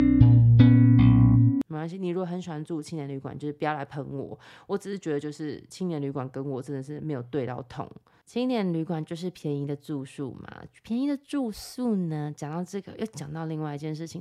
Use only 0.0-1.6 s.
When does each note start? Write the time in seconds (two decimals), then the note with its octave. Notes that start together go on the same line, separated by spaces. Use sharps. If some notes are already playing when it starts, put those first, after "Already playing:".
Already playing: B1 C4 D4
0.20 A#2
0.59 A#2 B3 C#4
0.98 B1